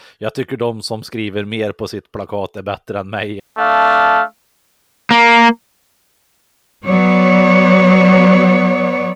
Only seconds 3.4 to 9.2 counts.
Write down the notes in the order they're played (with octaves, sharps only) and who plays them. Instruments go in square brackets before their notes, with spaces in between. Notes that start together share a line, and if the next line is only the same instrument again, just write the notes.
[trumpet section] A3 D4 F5
[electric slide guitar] A#3
[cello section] F#3 B3 C#5 D5